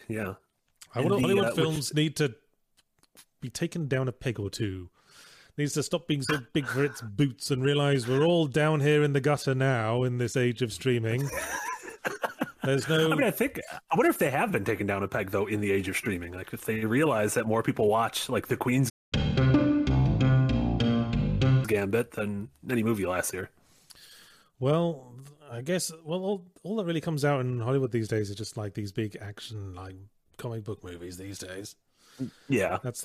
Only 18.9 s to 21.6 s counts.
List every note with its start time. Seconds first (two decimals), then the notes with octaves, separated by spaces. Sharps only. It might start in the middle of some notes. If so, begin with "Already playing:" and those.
19.14 D1
19.37 C3
19.54 D4
19.87 C2
20.06 G#1
20.21 C3
20.49 A#1
20.80 A#2
21.13 G1
21.41 C3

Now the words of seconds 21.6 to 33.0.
Gambit than any movie last year. Well, I guess well, all, all that really comes out in Hollywood these days is just like these big action, like comic book movies these days. Yeah, That's